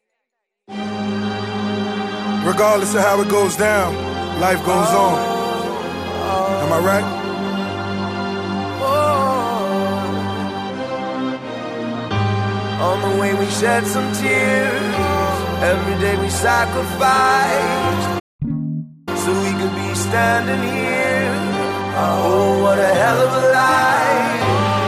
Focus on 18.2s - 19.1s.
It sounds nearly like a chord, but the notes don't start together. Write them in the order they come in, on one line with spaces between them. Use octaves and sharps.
D3 A#3 C#4 D#3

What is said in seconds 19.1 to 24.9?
so we could be standing here. Oh, what a hell of a life.